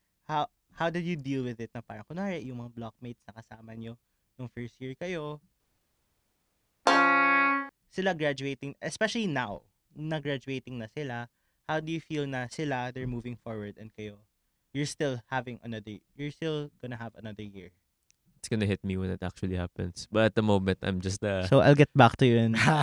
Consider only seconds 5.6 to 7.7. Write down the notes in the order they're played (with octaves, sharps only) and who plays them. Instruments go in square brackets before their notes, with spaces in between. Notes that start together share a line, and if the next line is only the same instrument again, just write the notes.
[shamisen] F3 [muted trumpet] C#4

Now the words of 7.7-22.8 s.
sila graduating, especially now, na graduating na sila, how do you feel na sila, they're moving forward and kayo, you're still having another, you're still gonna have another year. It's gonna hit me when it actually happens. But at the moment, I'm just uh, So I'll get back to you in